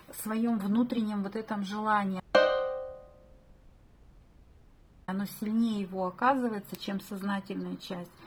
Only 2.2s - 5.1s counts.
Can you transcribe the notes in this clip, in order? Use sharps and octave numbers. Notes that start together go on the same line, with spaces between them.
C5 D5 D#5 F#5 G5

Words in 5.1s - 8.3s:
Оно сильнее его оказывается, чем сознательная часть.